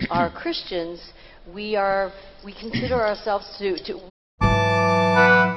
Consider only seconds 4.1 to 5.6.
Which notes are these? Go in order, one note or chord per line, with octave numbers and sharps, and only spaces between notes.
G#2 E3 F#3 A5 D6
E4 B4 F#5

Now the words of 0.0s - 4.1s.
are Christians, we are we consider ourselves to, to